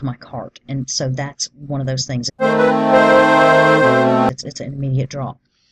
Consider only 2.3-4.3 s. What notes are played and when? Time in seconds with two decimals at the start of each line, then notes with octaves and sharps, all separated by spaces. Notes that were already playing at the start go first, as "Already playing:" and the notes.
2.41 D#3 A3 C4 C5
2.58 B4
2.93 C5
3.81 B2 A3 C4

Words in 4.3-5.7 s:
It's, it's an immediate draw.